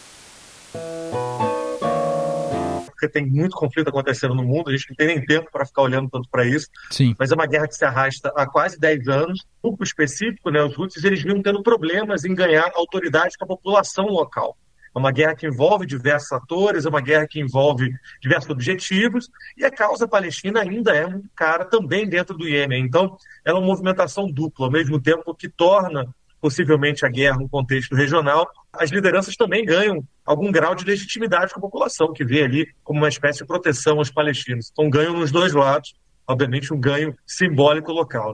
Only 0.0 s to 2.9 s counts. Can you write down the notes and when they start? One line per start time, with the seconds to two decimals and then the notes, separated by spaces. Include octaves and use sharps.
0.74 E3
1.12 B2 B4
1.40 B3 D#4 B4 C#5 A5
1.82 D#3 E3 A#3 D4 C#5 D5
2.51 F2 D3 G3 E4 D#5